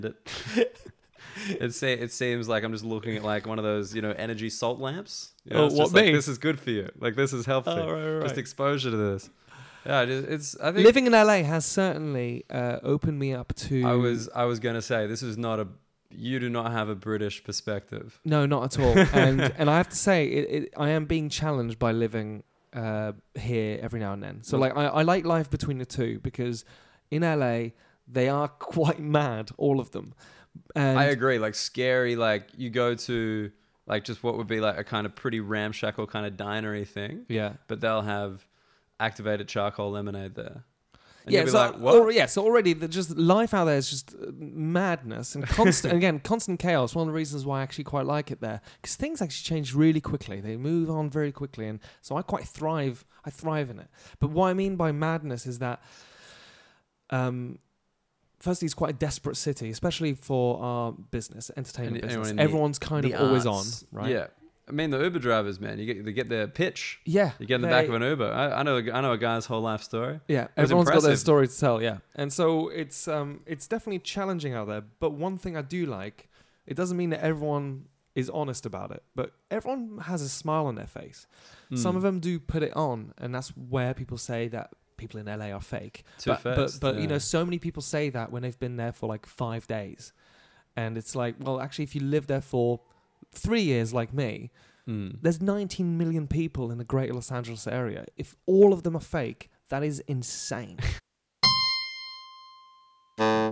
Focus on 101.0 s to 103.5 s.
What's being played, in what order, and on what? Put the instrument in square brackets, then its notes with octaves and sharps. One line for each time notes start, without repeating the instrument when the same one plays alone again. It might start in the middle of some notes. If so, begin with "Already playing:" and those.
[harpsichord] C6
[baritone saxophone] A2